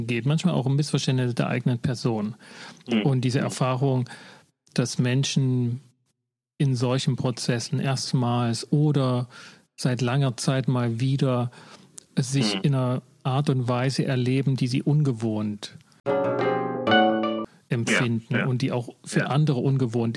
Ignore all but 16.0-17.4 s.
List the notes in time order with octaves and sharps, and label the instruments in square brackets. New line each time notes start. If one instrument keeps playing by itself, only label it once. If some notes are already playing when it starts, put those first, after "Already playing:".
[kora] C#3 F#3 D4
B2 F#3
[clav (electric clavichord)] F3 C4 [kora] G4 G#4
[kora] A2 A3 [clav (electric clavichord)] D5 F#5
[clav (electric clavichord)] D5